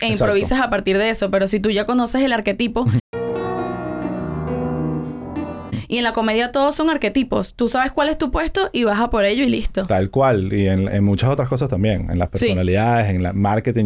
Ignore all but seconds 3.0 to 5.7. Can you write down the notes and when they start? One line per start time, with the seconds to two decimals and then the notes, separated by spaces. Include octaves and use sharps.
3.13 B1 A#4
3.28 B2
3.36 F#4
3.43 B1
3.58 B1 F4
3.73 B1
3.80 D#4
3.88 B1
3.98 D#4
4.02 F#3 D4
4.17 D#2
4.32 D#2
4.47 F#3 B3
4.62 D#2
4.77 D#3
4.91 D3
5.06 D3
5.21 F1
5.36 F1 D4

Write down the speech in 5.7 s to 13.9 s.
y en la comedia todos son arquetipos, tú sabes cuál es tu puesto y vas a por ello y listo. Tal cual. Y en, en muchas otras cosas también. En las Sí. personalidades, en la marketing.